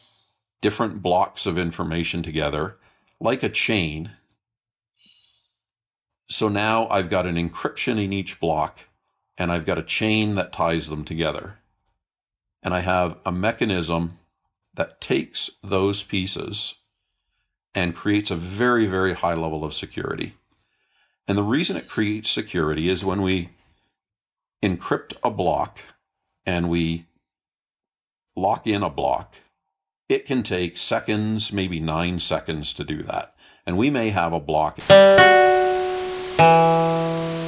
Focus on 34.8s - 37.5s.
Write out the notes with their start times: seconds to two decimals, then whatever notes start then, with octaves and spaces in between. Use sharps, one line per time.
34.90 G3
35.18 F#4
36.39 E3